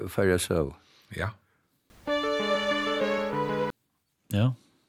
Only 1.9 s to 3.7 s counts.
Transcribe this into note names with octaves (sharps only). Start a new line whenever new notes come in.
D4 D5
A4
G#3
G#3
D4
A4
G#3 C#5
G#3
D3 B4
G#3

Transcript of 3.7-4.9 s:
Ja.